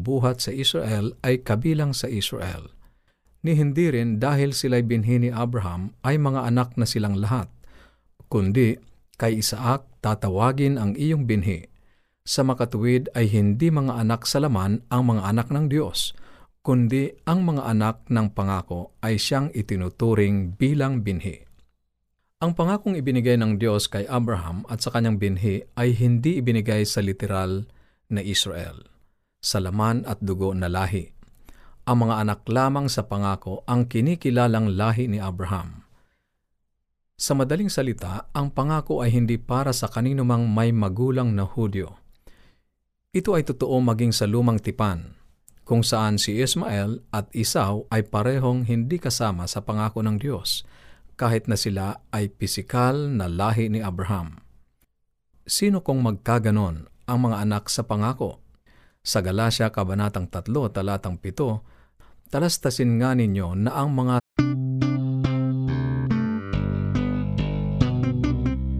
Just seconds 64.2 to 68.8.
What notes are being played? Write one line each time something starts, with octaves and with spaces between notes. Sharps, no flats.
C3 D4
C3 D4
C3 C4
D2
G2 A3
G1
G1 B3
G1
B2 B3
C4
C2 D4
C4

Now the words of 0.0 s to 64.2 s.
buhat sa Israel ay kabilang sa Israel. Ni hindi rin dahil sila'y binhi ni Abraham ay mga anak na silang lahat, kundi Kay Isaac tatawagin ang iyong binhi. Sa makatuwid ay hindi mga anak sa laman ang mga anak ng Diyos, kundi ang mga anak ng pangako ay siyang itinuturing bilang binhi. Ang pangakong ibinigay ng Diyos kay Abraham at sa kanyang binhi ay hindi ibinigay sa literal na Israel, sa laman at dugo na lahi. Ang mga anak lamang sa pangako ang kinikilalang lahi ni Abraham. Sa madaling salita, ang pangako ay hindi para sa kanino mang may magulang na Hudyo. Ito ay totoo maging sa lumang tipan, kung saan si Ismael at Isaw ay parehong hindi kasama sa pangako ng Diyos, kahit na sila ay pisikal na lahi ni Abraham. Sino kung magkaganon ang mga anak sa pangako? Sa Galacia Kabanatang 3, talatang 7, Talastasin nga ninyo na ang mga